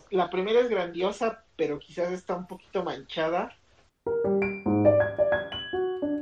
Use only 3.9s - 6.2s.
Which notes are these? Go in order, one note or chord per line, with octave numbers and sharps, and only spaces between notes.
A#4
G3
D7
G#2
D5
G#6
D5
G#6
F#7
F#4
D4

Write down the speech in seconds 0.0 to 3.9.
la primera es grandiosa, pero quizás está un poquito manchada